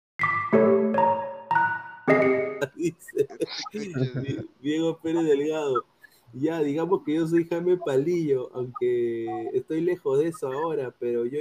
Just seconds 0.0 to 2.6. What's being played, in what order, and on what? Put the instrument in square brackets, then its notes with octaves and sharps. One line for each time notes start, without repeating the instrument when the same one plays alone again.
[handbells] D6 B6 C7
A3 G4 A4 C#5
C#5 A#5
A#5 F#6
C4 G4 G#4 D#5 C7
C#7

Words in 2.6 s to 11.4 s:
dice Di- Diego Pérez Delgado. Ya, digamos que yo soy Jaime Palillo, aunque estoy lejos de eso ahora, pero yo